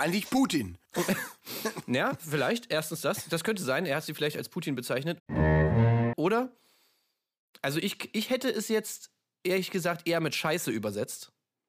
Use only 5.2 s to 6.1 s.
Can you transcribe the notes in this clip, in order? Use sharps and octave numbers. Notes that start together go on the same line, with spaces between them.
D#2
A#2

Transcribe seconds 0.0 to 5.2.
aber eigentlich Putin. Ja, vielleicht. Erstens das. Das könnte sein. Er hat sie vielleicht als Putin bezeichnet.